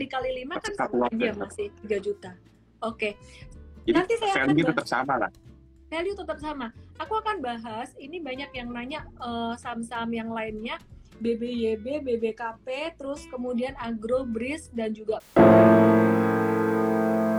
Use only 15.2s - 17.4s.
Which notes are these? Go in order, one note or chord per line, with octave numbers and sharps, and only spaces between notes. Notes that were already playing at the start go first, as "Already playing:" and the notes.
A2 F3 A#3 C#4 E4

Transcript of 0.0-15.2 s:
dikali lima kan sama aja masih tiga juta. Oke. Okay. Jadi Nanti saya akan tetap sama lah. value tetap sama. Aku akan bahas ini banyak yang nanya uh, saham-saham yang lainnya BBYB, BBKP, terus kemudian Agro, Bris dan juga